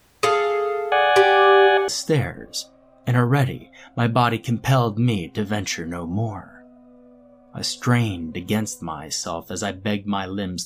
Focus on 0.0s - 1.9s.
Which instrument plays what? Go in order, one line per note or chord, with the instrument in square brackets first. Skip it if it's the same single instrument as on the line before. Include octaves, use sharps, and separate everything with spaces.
[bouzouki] G#4 A4 F5
[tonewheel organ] D5 F#5 G#5
[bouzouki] G4